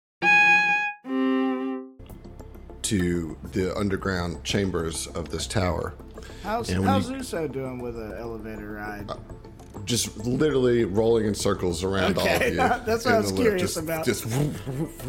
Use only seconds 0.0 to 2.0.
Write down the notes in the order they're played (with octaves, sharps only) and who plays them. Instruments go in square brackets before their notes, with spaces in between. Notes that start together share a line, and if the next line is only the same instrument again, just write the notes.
[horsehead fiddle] G#5
C4 G4